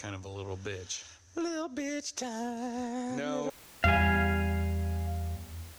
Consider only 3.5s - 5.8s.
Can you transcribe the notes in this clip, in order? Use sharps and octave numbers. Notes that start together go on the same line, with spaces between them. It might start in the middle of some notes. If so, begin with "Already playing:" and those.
E2 G3 F5 G#5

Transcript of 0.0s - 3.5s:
kind of a little bitch. Little bitch time. No,